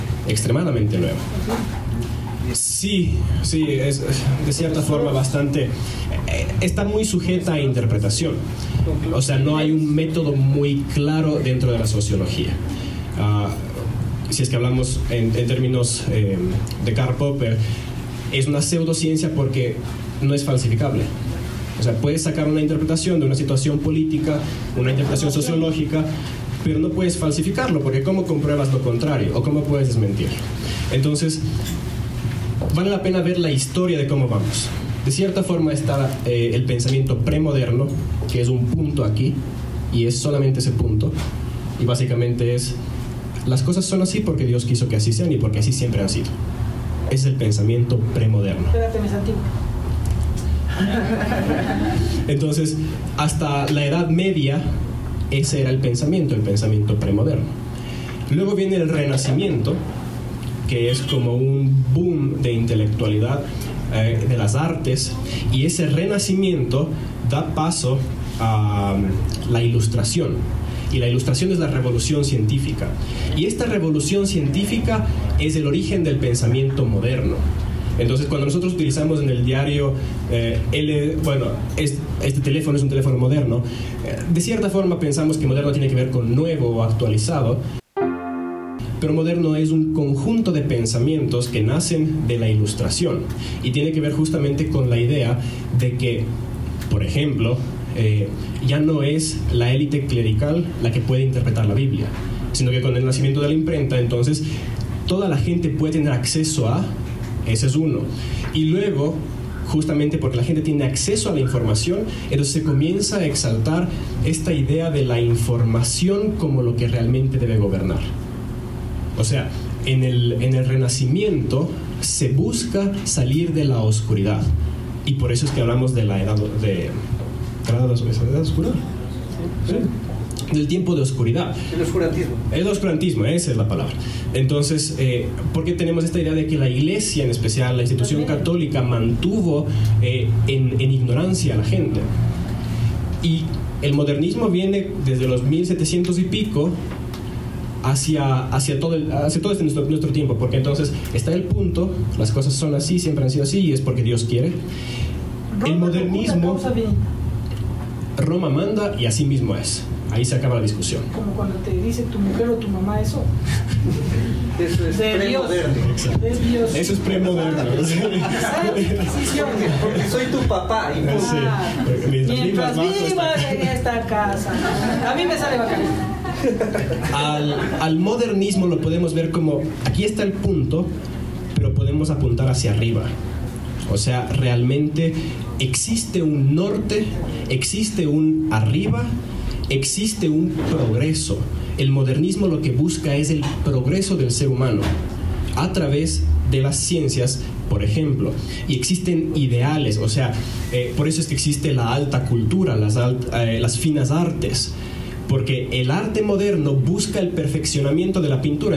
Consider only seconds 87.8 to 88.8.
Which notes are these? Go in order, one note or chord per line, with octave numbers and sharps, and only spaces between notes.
G4
F2 F4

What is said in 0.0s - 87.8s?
extremadamente nueva. Sí, sí, es de cierta forma bastante... eh, Está muy sujeta a interpretación. O sea, no hay un método muy claro dentro de la sociología. Ah, si es que hablamos en, en términos eh, de Karl Popper, es una pseudociencia porque no es falsificable. O sea, puedes sacar una interpretación de una situación política, una interpretación sociológica, pero no puedes falsificarlo, porque ¿cómo compruebas lo contrario? ¿O cómo puedes desmentirlo? Entonces, vale la pena ver la historia de cómo vamos. De cierta forma está eh, el pensamiento premoderno, que es un punto aquí, y es solamente ese punto, y básicamente es, las cosas son así porque Dios quiso que así sean y porque así siempre han sido. Es el pensamiento premoderno. Entonces, hasta la Edad Media, ese era el pensamiento, el pensamiento premoderno. Luego viene el Renacimiento, que es como un boom de intelectualidad eh, de las artes, y ese renacimiento da paso a um, la ilustración. Y la ilustración es la revolución científica. Y esta revolución científica es el origen del pensamiento moderno. Entonces, cuando nosotros utilizamos en el diario, eh, bueno, es- este teléfono es un teléfono moderno, eh, de cierta forma pensamos que moderno tiene que ver con nuevo o actualizado,